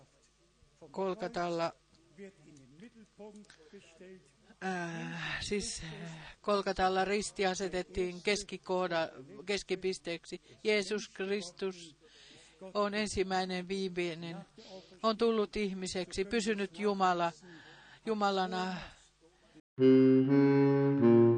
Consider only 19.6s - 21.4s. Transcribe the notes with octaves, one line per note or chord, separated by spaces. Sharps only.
C3
C#3
A#2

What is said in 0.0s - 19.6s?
Kolkatalla äh, siis Kolkatalla risti asetettiin keskipisteeksi. Jeesus Kristus on ensimmäinen viimeinen, on tullut ihmiseksi, pysynyt Jumala, Jumalana